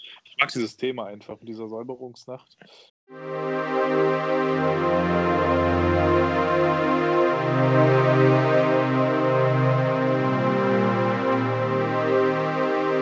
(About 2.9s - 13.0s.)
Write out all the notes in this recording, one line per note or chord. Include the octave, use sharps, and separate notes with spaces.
D#3 C4 G4
F2 D#3 C4 F4
D#3 C4 F4
C3 D#3 C4 D#4 G4
C3 D#3 C4
A#2 G3 C4
D#3 C4 G4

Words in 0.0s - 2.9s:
ich mag dieses Thema einfach mit dieser Säuberungsnacht.